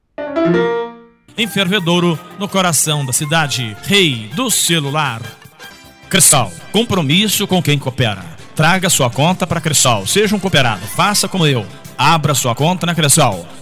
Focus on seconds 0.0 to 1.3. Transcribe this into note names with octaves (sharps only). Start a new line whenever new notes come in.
D4
C#4
E4
F3
A#3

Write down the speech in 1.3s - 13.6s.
Em Fervedouro, no coração da cidade. Rei do celular. Cressal, compromisso com quem coopera. Traga sua conta para Cressal. Seja um cooperado. Faça como eu. Abra sua conta na Cressal.